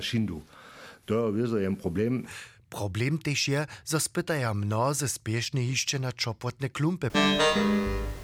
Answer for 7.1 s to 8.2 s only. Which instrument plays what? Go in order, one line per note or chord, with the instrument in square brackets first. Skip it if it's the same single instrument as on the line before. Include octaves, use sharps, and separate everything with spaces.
[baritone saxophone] D3 [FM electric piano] G3 E5
[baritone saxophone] D#3 [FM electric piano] A#5 B5
[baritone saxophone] G2 [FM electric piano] G#3
[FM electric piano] G#1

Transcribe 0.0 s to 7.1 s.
szyndu. To jest jeden problem. Problem też je, że spytają mnozy spiesznie jeszcze na czopotne klumpy